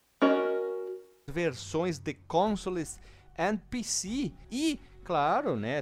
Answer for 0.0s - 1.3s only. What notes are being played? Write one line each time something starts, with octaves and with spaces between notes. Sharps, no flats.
C#4 F#4 A#4 D#5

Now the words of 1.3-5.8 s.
versões de consoles e PC. E claro, né?